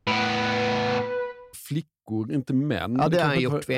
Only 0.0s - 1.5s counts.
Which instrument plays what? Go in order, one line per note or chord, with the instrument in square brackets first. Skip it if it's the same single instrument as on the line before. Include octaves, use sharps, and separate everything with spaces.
[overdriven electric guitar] A2 B3 [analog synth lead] B4